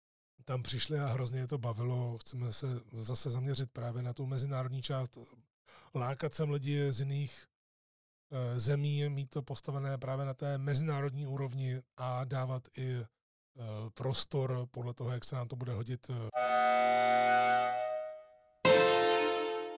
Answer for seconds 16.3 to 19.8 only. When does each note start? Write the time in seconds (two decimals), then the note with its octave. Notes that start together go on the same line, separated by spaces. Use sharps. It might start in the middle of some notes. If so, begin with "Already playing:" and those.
16.35 D#5 F#5
18.65 D#4 F4 A4 C5